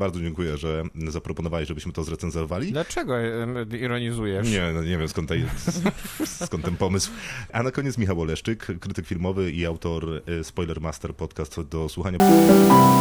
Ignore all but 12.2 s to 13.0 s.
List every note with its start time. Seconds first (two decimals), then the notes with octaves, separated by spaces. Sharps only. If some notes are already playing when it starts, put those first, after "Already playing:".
Already playing: G3 F#5
12.29 E3
12.49 G3
12.70 C3 B5